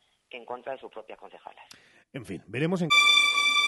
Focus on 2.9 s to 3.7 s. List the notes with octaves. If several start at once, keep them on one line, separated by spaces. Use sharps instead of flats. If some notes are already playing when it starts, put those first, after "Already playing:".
Already playing: D6
D6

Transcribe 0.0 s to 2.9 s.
en contra de sus propias concejalas. En fin, veremos en